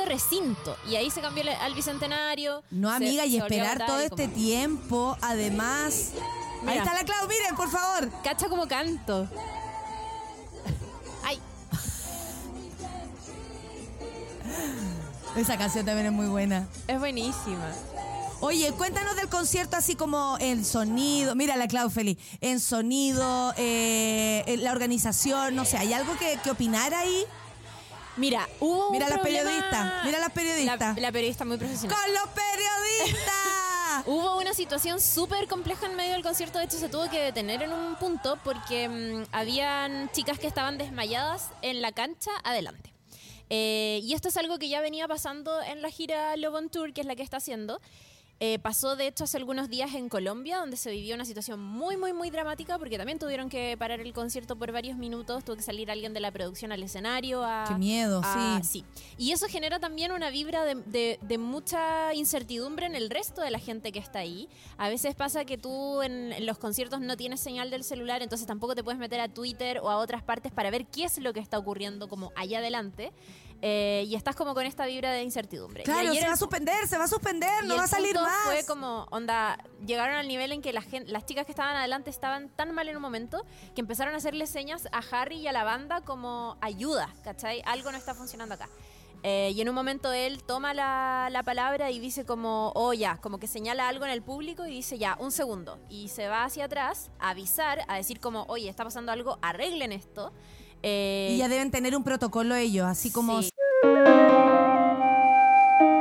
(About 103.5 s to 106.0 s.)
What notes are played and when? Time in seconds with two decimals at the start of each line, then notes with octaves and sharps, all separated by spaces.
103.59 C#5
103.71 C5
103.82 C#4 A#4
103.95 D#5
104.00 C#5
104.06 C4 D#4
104.17 D#5
104.29 C4
104.35 G5
104.47 C4 F5
104.67 G5
104.76 F5
104.99 G5
105.80 D#4